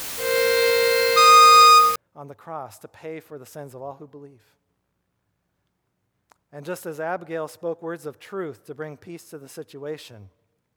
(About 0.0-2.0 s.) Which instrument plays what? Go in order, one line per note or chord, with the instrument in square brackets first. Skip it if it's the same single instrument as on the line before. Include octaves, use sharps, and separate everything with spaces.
[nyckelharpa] A#4 C5
[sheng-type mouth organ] D#6